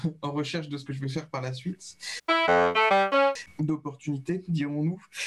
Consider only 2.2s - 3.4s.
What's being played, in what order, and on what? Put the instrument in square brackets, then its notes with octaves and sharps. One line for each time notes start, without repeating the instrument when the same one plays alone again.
[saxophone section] E4
F2
A3
G3
C#4